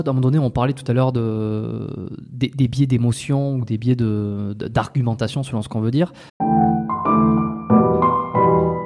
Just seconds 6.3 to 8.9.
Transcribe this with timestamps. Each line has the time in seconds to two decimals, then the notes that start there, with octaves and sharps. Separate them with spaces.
6.40 E2 D3 A3 E4 G5
6.57 F#5
6.89 C6
7.05 E2 D3 A3 E4 D6
7.37 D6
7.70 E2 B2 G3 B3 D6
8.02 C6
8.34 E2 B2 G3 B3 B5